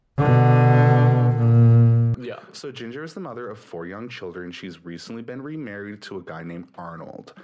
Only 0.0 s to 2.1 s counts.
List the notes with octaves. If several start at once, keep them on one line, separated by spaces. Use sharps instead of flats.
B2 D3
A#2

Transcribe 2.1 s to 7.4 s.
Yeah. So, Ginger is the mother of four young children. She's recently been remarried to a guy named Arnold.